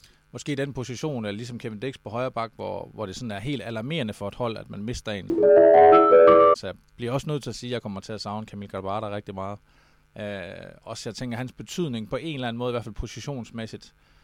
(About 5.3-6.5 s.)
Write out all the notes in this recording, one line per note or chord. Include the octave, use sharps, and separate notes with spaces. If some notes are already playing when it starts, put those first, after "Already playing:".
Already playing: E4
G#4 D5
E4 E5
G#4 D5 F#5
E4 E6
G#4 B4 D5
E4 D6